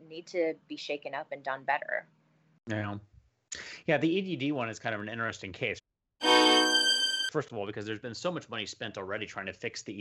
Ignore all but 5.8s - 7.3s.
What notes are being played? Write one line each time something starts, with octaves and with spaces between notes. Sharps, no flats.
B3 D#4 F#4 A4 G6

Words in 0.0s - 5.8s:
need to be shaken up and done better. Yeah. Yeah, the EDD one is kind of an interesting case.